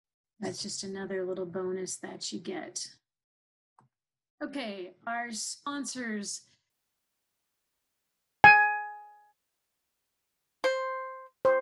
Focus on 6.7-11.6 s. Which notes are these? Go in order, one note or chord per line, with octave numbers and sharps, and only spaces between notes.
G#5
C5
C5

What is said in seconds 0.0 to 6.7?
That's just another little bonus that you get. Okay, our sponsors,